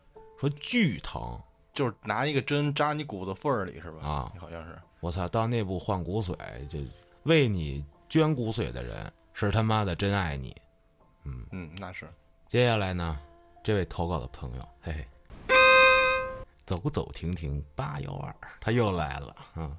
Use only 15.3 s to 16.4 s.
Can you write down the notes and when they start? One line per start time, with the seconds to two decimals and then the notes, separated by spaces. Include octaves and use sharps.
15.49 C5 D#6